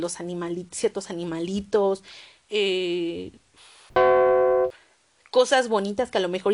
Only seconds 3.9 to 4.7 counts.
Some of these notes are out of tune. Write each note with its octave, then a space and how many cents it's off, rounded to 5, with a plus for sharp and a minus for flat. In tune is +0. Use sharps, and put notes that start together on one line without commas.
F#4 +15 C5 -40 E5 +0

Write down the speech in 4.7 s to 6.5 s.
cosas bonitas que a lo mejor